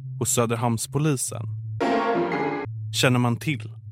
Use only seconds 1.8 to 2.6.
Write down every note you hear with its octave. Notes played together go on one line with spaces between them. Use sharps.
A3 A#3 C4 C#4 F4 A#4
G2 F3 G3
D3 G#4 C7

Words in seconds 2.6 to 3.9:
känner man till